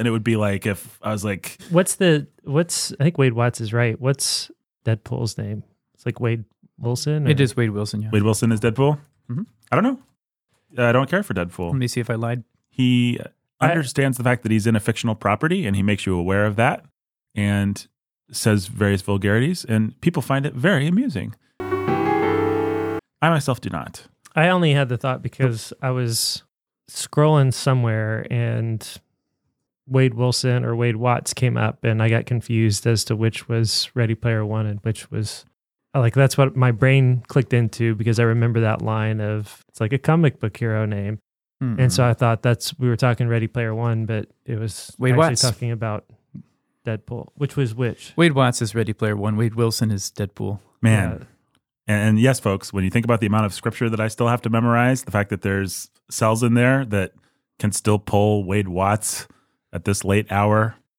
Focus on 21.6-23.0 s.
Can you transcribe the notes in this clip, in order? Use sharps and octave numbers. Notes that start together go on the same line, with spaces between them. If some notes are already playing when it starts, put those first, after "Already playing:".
Already playing: G2 F#4
F#4
E3 G4
G#4
G2 A4